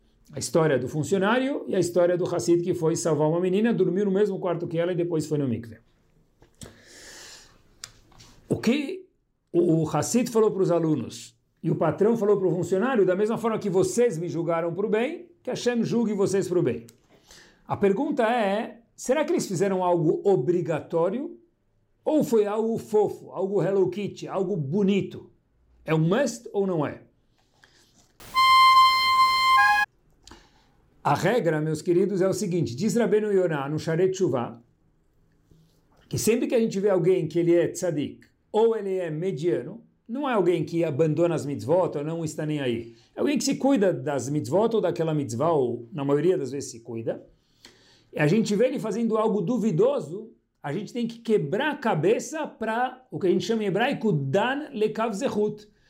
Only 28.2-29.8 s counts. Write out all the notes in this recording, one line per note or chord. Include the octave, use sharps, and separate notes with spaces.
C6
C6
C6
G#5